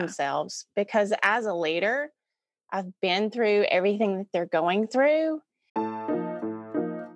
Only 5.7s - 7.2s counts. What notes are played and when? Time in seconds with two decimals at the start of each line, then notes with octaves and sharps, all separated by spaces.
5.76 A2 A5
6.08 F3 A#3 D#4
6.42 A2
6.74 F3 A#3 D#4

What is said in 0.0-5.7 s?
themselves because as a leader i've been through everything that they're going through